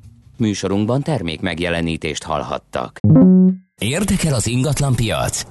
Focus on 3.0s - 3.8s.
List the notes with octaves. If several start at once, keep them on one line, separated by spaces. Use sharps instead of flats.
G#2
D#3
C4
F#3